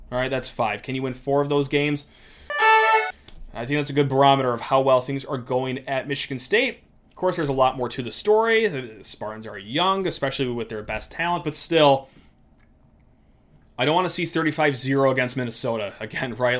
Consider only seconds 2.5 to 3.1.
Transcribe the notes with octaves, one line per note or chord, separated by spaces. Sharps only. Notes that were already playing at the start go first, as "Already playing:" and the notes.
Already playing: D5
A4
E5
F#5